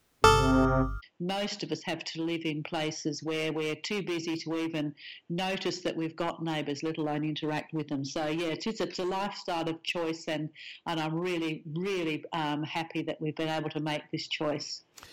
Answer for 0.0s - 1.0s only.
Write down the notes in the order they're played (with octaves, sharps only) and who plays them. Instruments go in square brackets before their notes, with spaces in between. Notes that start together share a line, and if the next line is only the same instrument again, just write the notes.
[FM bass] G1 [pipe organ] C3 [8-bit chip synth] A4 [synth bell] D6 D#6 F6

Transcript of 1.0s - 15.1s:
most of us have to live in places where we're too busy to even notice that we've got neighbours, let alone interact with them. So, yeah, it's, it's a lifestyle of choice, and, and I'm really, really um, happy that we've been able to make this choice.